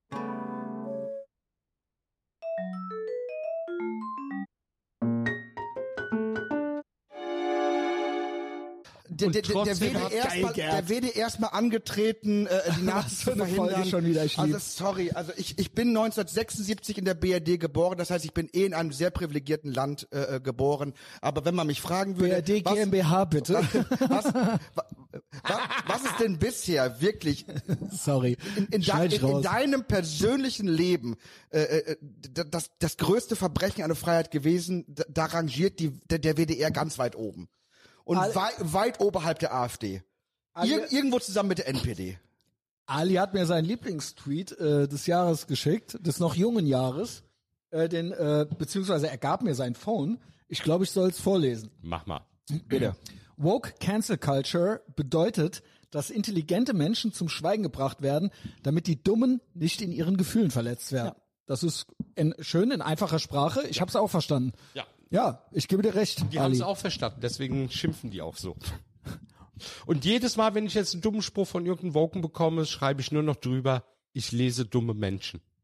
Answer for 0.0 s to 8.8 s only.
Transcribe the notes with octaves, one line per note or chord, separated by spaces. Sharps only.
C#3 G3 A3 B3
C#5
E5
F#3
E6
A4
B4
D#5
E5
F4
A3
C6
C#4
G3
A#2
A#6
A#5
C5
F#6
A3
F#6
D4
D4 F4 G#4 D5 F#5